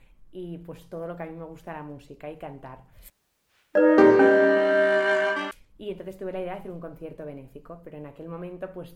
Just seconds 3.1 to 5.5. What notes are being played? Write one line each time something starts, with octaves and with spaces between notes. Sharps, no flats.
D#4 B4 D5
D3 G4
G3 C#4 D#5
D4